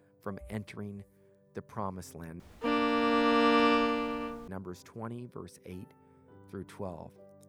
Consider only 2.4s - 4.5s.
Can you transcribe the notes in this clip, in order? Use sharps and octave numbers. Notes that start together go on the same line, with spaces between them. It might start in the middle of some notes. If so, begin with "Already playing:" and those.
A#3 D4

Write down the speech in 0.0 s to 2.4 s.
from entering the promised land.